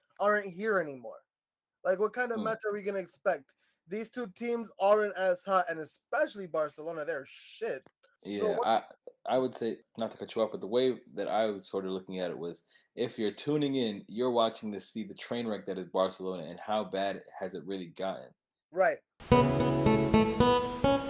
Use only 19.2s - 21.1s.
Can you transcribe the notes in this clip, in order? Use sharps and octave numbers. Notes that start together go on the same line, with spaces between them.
D2 C#3 E3 B3
B3
A3
A3
B3
C#4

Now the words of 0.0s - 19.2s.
aren't here anymore? Like, what kind of hmm. match are we going to expect? These two teams aren't as hot, and especially Barcelona, they're shit. Yeah, so what- I I would say not to cut you off, but the way that I was sort of looking at it was if you're tuning in, you're watching to see the train wreck that is Barcelona and how bad has it really gotten. Right.